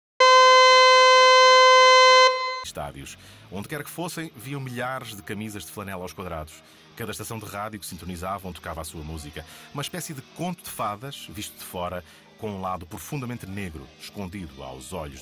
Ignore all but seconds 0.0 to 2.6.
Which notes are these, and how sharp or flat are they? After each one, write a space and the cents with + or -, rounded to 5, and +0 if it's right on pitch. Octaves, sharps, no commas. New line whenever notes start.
C5 -30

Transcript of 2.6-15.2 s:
estádios. Onde quer que fossem, viam milhares de camisas de flanela aos quadrados. Cada estação de rádio que sintonizavam tocava a sua música. Uma espécie de conto de fadas, visto de fora, com um lado profundamente negro, escondido aos olhos